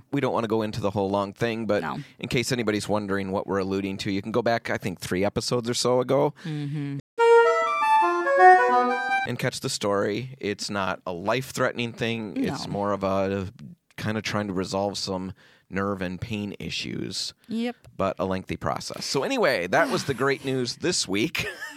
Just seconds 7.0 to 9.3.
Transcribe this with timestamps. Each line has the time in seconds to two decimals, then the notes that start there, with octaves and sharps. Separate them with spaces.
7.19 A#4
7.45 E5
7.66 D6
7.82 A5
8.02 F4
8.25 C#5
8.38 F#4
8.58 B4
8.70 B3
8.89 G5
9.10 G5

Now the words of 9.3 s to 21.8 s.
and catch the story. It's not a life threatening thing, it's more of a kind of trying to resolve some nerve and pain issues, Yep. but a lengthy process. So, anyway, that was the great news this week.